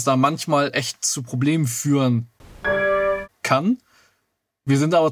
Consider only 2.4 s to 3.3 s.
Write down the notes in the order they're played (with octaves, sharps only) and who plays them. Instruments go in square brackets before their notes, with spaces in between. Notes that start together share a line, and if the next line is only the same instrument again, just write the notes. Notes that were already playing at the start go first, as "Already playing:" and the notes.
[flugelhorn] G3 [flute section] D5 [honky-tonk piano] G#6